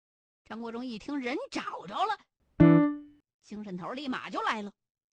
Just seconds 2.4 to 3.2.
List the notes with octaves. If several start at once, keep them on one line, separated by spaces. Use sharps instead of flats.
E3 D4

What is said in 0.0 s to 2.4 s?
张国忠一听人找着了，